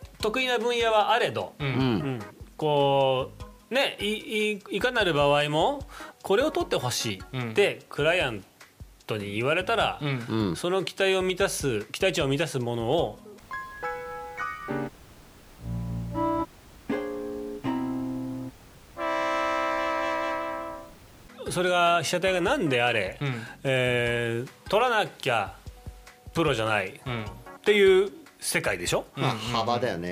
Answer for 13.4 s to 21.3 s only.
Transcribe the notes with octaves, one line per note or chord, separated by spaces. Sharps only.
C6 G#6
B4 G#5 E6 G#6 C#7
D6 D#6 F#6 A#6 C#7
C#3 A#3 D4 G4
A#1
D4 E4
A#3 D4 G#4 C5 C#5 G5
B2 C4 E4 A#5 B5
C4 E4 D5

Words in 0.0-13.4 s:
得意な分野はあれど、うんうん。うん。こうねいいいかなる場合もこれを取ってほしいって、クライアントに言われたら、うん。うん。その期待を満たす期待値を満たすものを